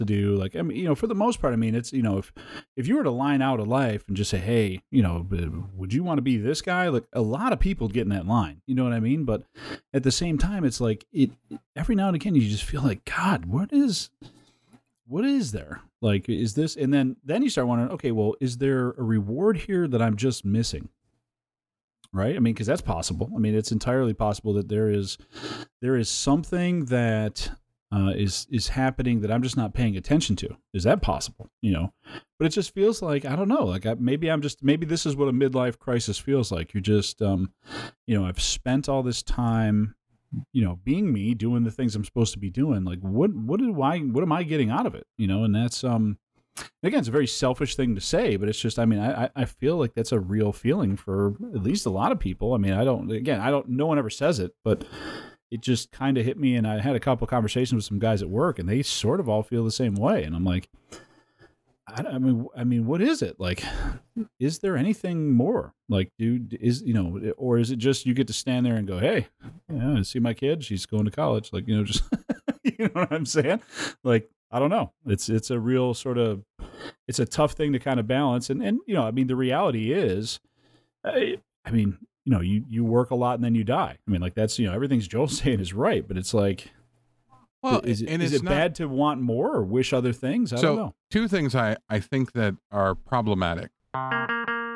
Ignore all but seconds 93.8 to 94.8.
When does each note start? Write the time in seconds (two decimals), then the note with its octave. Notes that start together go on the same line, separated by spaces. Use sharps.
93.94 C3
94.11 A#3
94.29 A#3
94.48 A#3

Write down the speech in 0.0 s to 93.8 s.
do. Like, I mean, you know, for the most part, I mean, it's you know, if if you were to line out a life and just say, hey, you know, would you want to be this guy? Like, a lot of people get in that line. You know what I mean? But at the same time, it's like it. Every now and again, you just feel like, God, what is, what is there? Like, is this? And then then you start wondering, okay, well, is there a reward here that I'm just missing? Right? I mean, because that's possible. I mean, it's entirely possible that there is there is something that uh, is is happening that I'm just not paying attention to. Is that possible? You know, but it just feels like I don't know. Like I, maybe I'm just maybe this is what a midlife crisis feels like. You're just, um, you know, I've spent all this time, you know, being me, doing the things I'm supposed to be doing. Like what what do I what am I getting out of it? You know, and that's um. Again, it's a very selfish thing to say, but it's just, I mean, I, I- I feel like that's a real feeling for at least a lot of people. I mean, I don't, again, I don't, no one ever says it, but it just kind of hit me and i had a couple conversations with some guys at work and they sort of all feel the same way and i'm like I, I mean i mean what is it? Like is there anything more? Like dude is you know or is it just you get to stand there and go hey yeah I see my kid she's going to college like you know just you know what i'm saying? Like i don't know. It's it's a real sort of it's a tough thing to kind of balance and and you know i mean the reality is I, I mean you know, you you work a lot and then you die. I mean, like that's you know everything's Joel saying is right, but it's like, Well, is it, and is it not, bad to want more or wish other things? I so don't know. two things I, I think that are problematic.